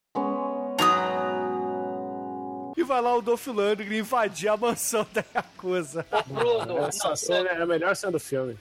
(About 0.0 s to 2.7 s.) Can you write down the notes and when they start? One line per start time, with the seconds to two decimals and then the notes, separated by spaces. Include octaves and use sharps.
0.15 G#3 B3 C#4
0.79 G#2 B2 F#3 A#5 D#6